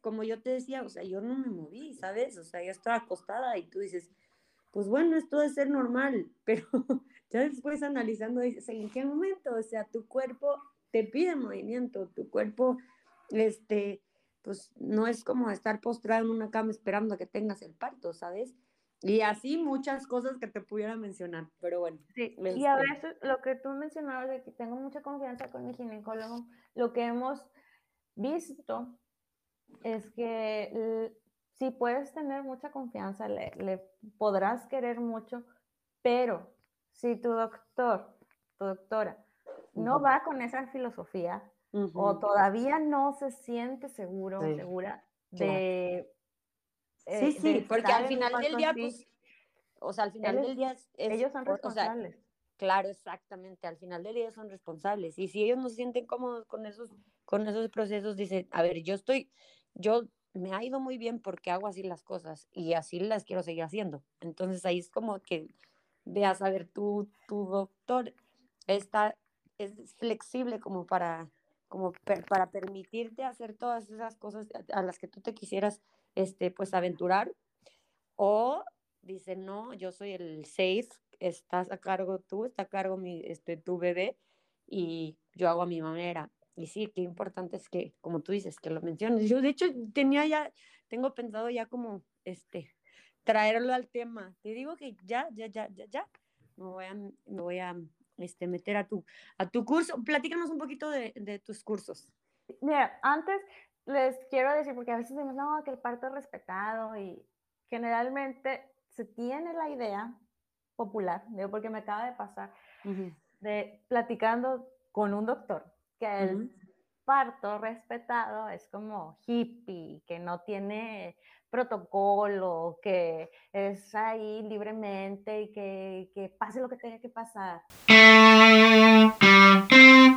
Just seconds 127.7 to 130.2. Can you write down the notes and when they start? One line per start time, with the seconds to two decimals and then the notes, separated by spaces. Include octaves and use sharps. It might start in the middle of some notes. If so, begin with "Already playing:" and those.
127.90 A3
129.23 G3
129.72 C4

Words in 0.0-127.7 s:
como yo te decía, o sea, yo no me moví, ¿sabes? O sea, yo estaba acostada y tú dices, pues bueno, esto debe ser normal, pero ya después analizando dices, ¿en qué momento? O sea, tu cuerpo te pide movimiento, tu cuerpo, este, pues no es como estar postrado en una cama esperando a que tengas el parto, ¿sabes? Y así muchas cosas que te pudiera mencionar, pero bueno. Sí, y a este veces lo que tú mencionabas de que tengo mucha confianza con mi ginecólogo, lo que hemos visto es que si puedes tener mucha confianza, le, podrás querer mucho, pero si tu doctor, tu doctora, no va con esa filosofía o todavía no se siente seguro o segura de... Eh, sí, sí, porque al final del día, pues, o sea, al final del día ellos son responsables. Claro, exactamente. Al final del día son responsables. Y si ellos no se sienten cómodos con esos, con esos procesos, dicen, a ver, yo estoy, yo me ha ido muy bien porque hago así las cosas y así las quiero seguir haciendo. Entonces ahí es como que veas, a ver, tu, tu doctor está, es flexible como para, como para permitirte hacer todas esas cosas a las que tú te quisieras, este, pues aventurar. O dice, no, yo soy el safe estás a cargo tú, está a cargo mi, este, tu bebé y yo hago a mi manera. Y sí, qué importante es que, como tú dices, que lo menciones. Yo, de hecho, tenía ya, tengo pensado ya como, este, traerlo al tema. Te digo que ya, ya, ya, ya, ya, me voy a, me voy a este, meter a tu, a tu curso. Platícanos un poquito de, de tus cursos. Mira, antes les quiero decir, porque a veces decimos, no, que el parto es respetado y generalmente se tiene la idea popular, digo porque me acaba de pasar, de platicando con un doctor, que el parto respetado es como hippie, que no tiene protocolo, que es ahí libremente y que, que pase lo que tenga que pasar.